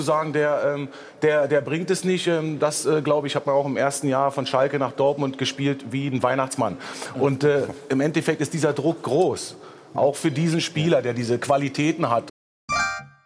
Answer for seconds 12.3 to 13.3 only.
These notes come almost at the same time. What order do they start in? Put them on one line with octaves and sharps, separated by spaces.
D6 D#5 F5 G5